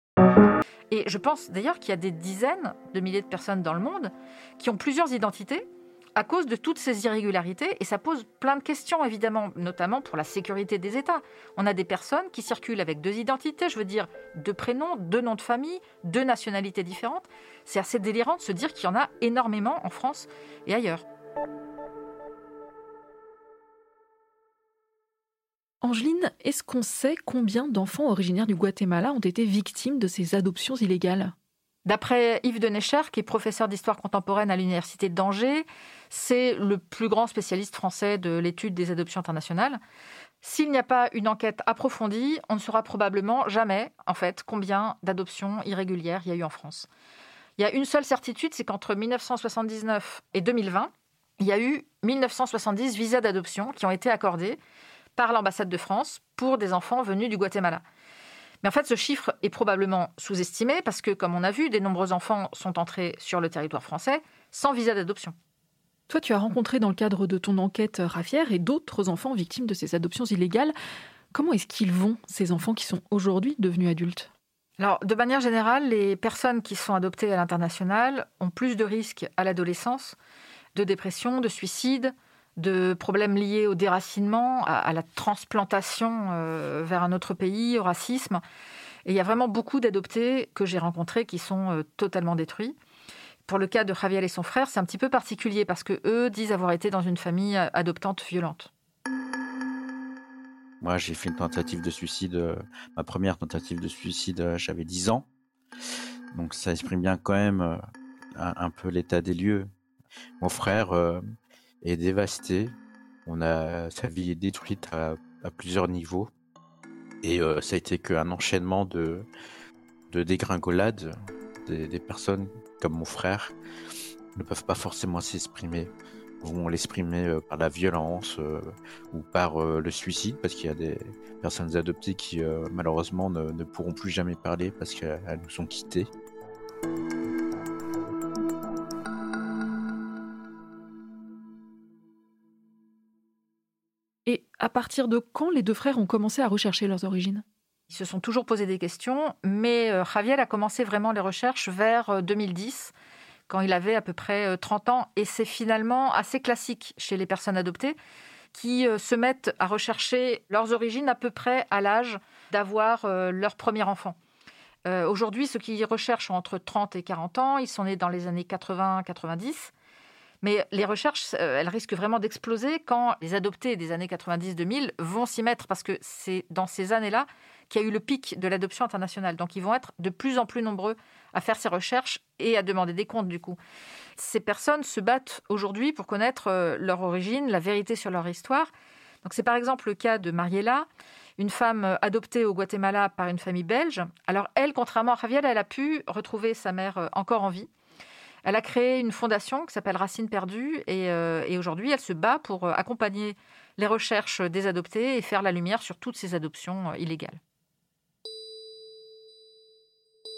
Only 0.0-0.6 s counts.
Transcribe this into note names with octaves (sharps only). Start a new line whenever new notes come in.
B2 F#3
B1 G#3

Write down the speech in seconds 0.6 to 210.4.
Et je pense d'ailleurs qu'il y a des dizaines de milliers de personnes dans le monde qui ont plusieurs identités à cause de toutes ces irrégularités. Et ça pose plein de questions, évidemment, notamment pour la sécurité des États. On a des personnes qui circulent avec deux identités, je veux dire deux prénoms, deux noms de famille, deux nationalités différentes. C'est assez délirant de se dire qu'il y en a énormément en France et ailleurs. Angeline, est-ce qu'on sait combien d'enfants originaires du Guatemala ont été victimes de ces adoptions illégales? D'après Yves Denecher, qui est professeur d'histoire contemporaine à l'université d'Angers, c'est le plus grand spécialiste français de l'étude des adoptions internationales. S'il n'y a pas une enquête approfondie, on ne saura probablement jamais, en fait, combien d'adoptions irrégulières il y a eu en France. Il y a une seule certitude, c'est qu'entre 1979 et 2020, il y a eu 1970 visas d'adoption qui ont été accordés par l'ambassade de France pour des enfants venus du Guatemala. Mais en fait, ce chiffre est probablement sous-estimé parce que, comme on a vu, des nombreux enfants sont entrés sur le territoire français sans visa d'adoption. Toi, tu as rencontré dans le cadre de ton enquête Raffière et d'autres enfants victimes de ces adoptions illégales. Comment est-ce qu'ils vont, ces enfants qui sont aujourd'hui devenus adultes? Alors, de manière générale, les personnes qui sont adoptées à l'international ont plus de risques à l'adolescence de dépression, de suicide, de problèmes liés au déracinement, à, la transplantation euh, vers un autre pays, au racisme. Et il y a vraiment beaucoup d'adoptés que j'ai rencontrés qui sont euh, totalement détruits. Pour le cas de Javier et son frère, c'est un petit peu particulier parce que eux disent avoir été dans une famille euh, adoptante violente. Moi, j'ai fait une tentative de suicide, ma première tentative de suicide, j'avais 10 ans. Donc ça exprime bien quand même un, un peu l'état des lieux. Mon frère, est dévasté. On a sa vie est détruite à, plusieurs niveaux et euh, ça a été qu'un enchaînement de de dégringolades des, personnes comme mon frère ne peuvent pas forcément s'exprimer vont l'exprimer euh, par la violence euh, ou par le suicide parce qu'il y a des personnes adoptées qui malheureusement ne, ne pourront plus jamais parler parce qu'elles nous ont quittés. À partir de quand les deux frères ont commencé à rechercher leurs origines? Ils se sont toujours posé des questions, mais euh, Javier a commencé vraiment les recherches vers 2010, euh, quand il avait à peu près 30 euh, ans. Et c'est finalement assez classique chez les personnes adoptées qui se mettent à rechercher leurs origines à peu près à l'âge d'avoir leur premier enfant. Aujourd'hui, ceux qui recherchent ont entre 30 et 40 ans, ils sont nés dans les années 80-90. Mais les recherches, euh, elles risquent vraiment d'exploser quand les adoptés des années 90-2000 vont s'y mettre, parce que c'est dans ces années-là qu'il y a eu le pic de l'adoption internationale. Donc ils vont être de plus en plus nombreux à faire ces recherches et à demander des comptes du coup. Ces personnes se battent aujourd'hui pour connaître euh, leur origine, la vérité sur leur histoire. Donc c'est par exemple le cas de Mariella, une femme euh, adoptée au Guatemala par une famille belge. Alors elle, contrairement à Javier, elle a pu retrouver sa mère encore en vie. Elle a créé une fondation qui s'appelle Racines perdues euh, et, aujourd'hui elle se bat pour euh, accompagner les recherches des adoptés et faire la lumière sur toutes ces adoptions euh, illégales.